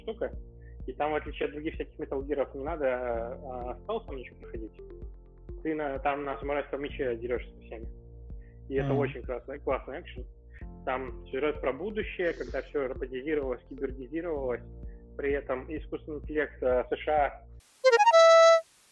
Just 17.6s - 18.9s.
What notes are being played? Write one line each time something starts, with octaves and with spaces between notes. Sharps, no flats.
C5
A#4
G#5
A#5
E5